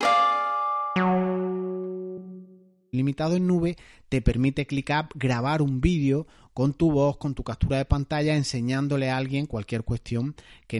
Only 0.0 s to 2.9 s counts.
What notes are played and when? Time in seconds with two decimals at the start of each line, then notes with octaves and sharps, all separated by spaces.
0.01 G#4 D5 F5
0.96 F#3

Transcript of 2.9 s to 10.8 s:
limitado en nube, te permite ClickUp grabar un vídeo con tu voz, con tu captura de pantalla, enseñándole a alguien cualquier cuestión que